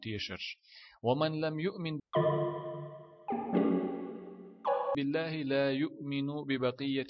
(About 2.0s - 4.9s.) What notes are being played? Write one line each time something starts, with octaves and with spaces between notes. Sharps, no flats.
D3 F4 D#5 B5 C6
A#3 G4 G5
F#3 A3 C#4 F#4 G4
B4 C#5 G5 G#5 B5 C#6